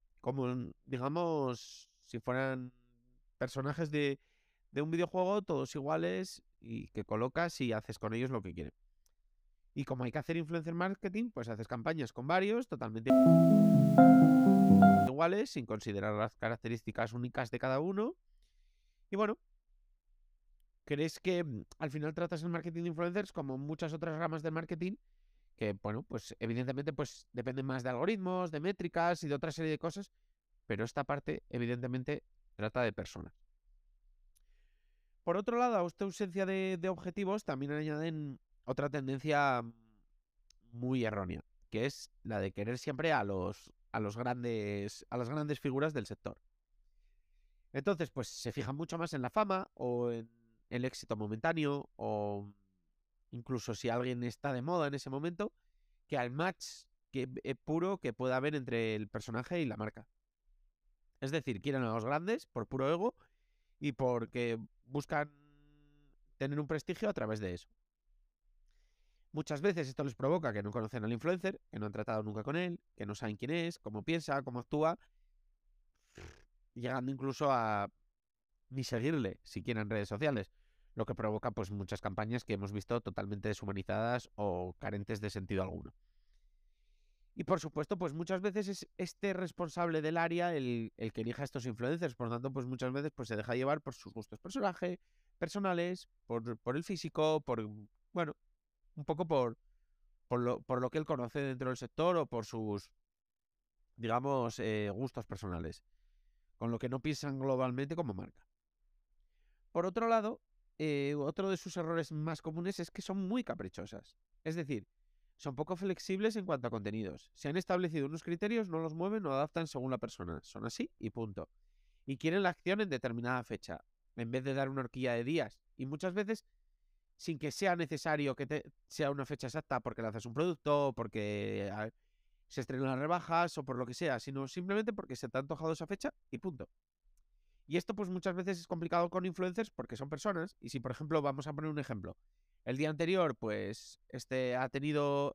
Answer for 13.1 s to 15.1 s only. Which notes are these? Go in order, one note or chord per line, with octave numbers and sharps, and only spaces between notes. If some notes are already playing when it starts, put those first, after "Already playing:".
Already playing: C4 E5
E3
G#3
C#3
C4 F5
D#3
G3
G2
F5